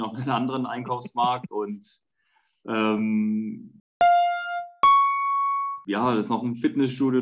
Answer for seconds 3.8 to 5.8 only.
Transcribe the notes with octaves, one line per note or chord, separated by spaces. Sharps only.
F5
C#6